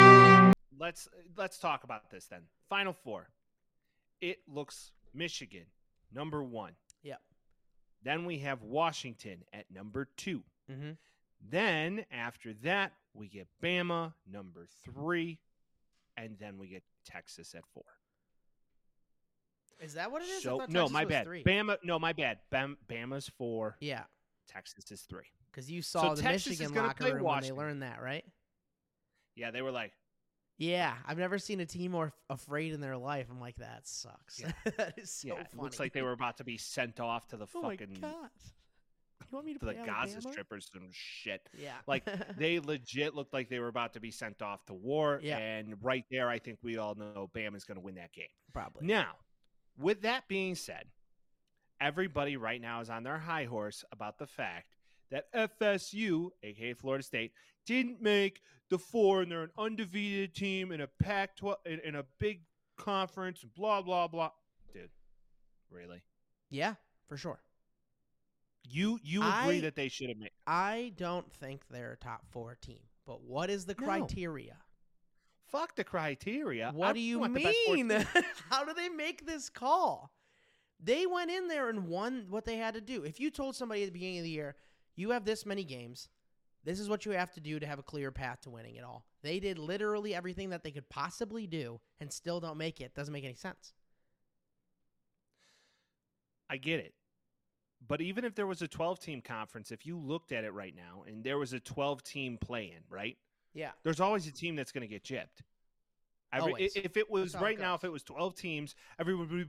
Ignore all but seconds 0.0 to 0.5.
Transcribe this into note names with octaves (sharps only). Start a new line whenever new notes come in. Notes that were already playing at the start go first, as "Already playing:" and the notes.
Already playing: B2 F#3 G4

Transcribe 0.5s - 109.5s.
let's let's talk about this then. Final four. It looks Michigan number one. Yep. Then we have Washington at number two. Mm-hmm. Then after that, we get Bama number three, and then we get Texas at four. Is that what it is? So no, my bad. Three. Bama, no, my bad. Bam, Bama's four. Yeah, Texas is three. Because you saw the Texas Michigan locker room Washington. when they learned that, right? Yeah, they were like, Yeah, I've never seen a team more f- afraid in their life. I'm like, that sucks. Yeah. that is so yeah, it funny. looks like they were about to be sent off to the oh fucking my god! You want me to to the Gaza Alabama? strippers and shit. Yeah, Like they legit looked like they were about to be sent off to war. Yeah. And right there, I think we all know Bama's going to win that game. probably. Now, with that being said, everybody right now is on their high horse about the fact that FSU, aka Florida State, didn't make the four, and they're an undefeated team in a Pac-12 in, in a big conference, and blah blah blah. Dude, really? Yeah, for sure. You you agree I- that they should have made? I don't think they're a top four team. But what is the No. criteria? Fuck the criteria. What I do you want the best four mean? How do they make this call? They went in there and won what they had to do. If you told somebody at the beginning of the year, you have this many games, this is what you have to do to have a clear path to winning it all. They did literally everything that they could possibly do and still don't make it. Doesn't make any sense. I get it. But even if there was a 12 team conference, if you looked at it right now and there was a 12 team play in, right? Yeah. There's always a team that's going to get gypped. Every, if it was how it right now, if it was 12 teams, everyone would